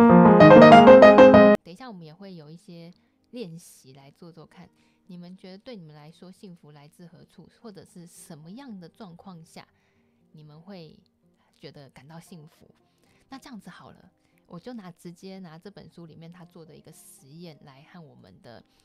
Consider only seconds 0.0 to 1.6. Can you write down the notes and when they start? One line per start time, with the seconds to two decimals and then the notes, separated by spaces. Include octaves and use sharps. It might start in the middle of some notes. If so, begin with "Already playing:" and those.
Already playing: A#3
0.09 F3
0.25 G#3
0.40 D#3 D#5
0.50 C5
0.56 A#3
0.62 D#5
0.71 G#3 F5
0.87 C4 C5
1.02 G#3 D#5
1.18 C4 C5
1.34 G#3 D#5